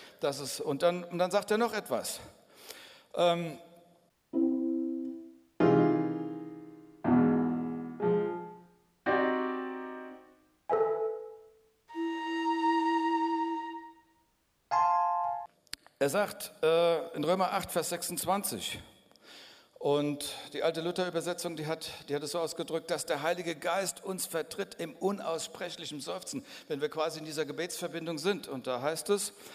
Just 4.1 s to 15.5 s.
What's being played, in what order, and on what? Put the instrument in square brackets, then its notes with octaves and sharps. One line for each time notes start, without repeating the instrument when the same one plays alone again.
[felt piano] C4 E4
[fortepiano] C3 D#3 E3 D#4 F4 G#4
E2 G#2 B2
F3 G#3
[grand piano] C4 D#4 F#4 G4 D5
[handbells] A4 B4 E5 G#5
[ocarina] E4 [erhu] A#5
[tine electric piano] F5 G#5 A5 C6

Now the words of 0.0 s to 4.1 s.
Das ist, und, dann, und dann sagt er noch etwas. Ähm,